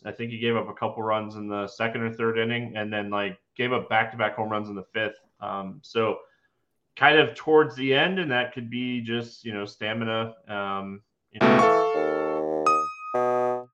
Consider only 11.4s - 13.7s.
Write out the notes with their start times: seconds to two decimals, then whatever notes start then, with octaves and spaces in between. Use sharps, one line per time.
11.41 C#2 B2 E3 A3
11.59 A4 F5 C#6
11.95 D#2
12.66 D#6
13.14 B2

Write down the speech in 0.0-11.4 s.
I think he gave up a couple runs in the second or third inning, and then like gave up back-to-back home runs in the fifth. Um, so kind of towards the end, and that could be just you know stamina, um, you